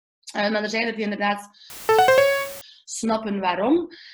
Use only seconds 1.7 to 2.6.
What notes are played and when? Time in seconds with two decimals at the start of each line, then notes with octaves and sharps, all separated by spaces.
1.89 A4
1.99 F#5
2.08 C5
2.18 C#5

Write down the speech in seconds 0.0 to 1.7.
Uh, maar er zijn er die inderdaad